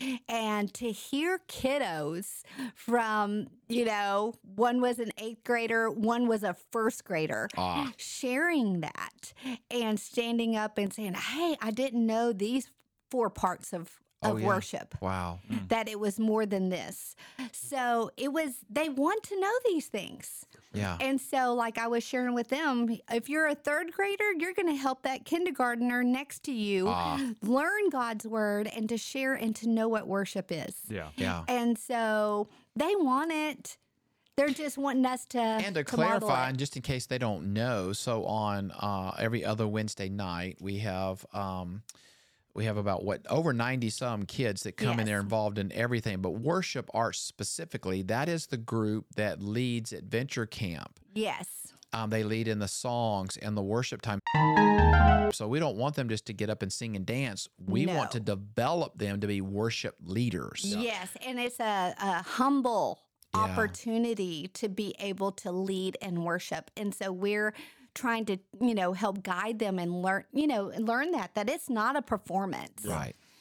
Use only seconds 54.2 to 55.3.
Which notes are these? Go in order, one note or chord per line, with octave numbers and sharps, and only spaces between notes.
A#5
D#3 A5 B5
G#3 G#5 A#5
D#2 G5 A5
F5 G5
G#3
E5 F#5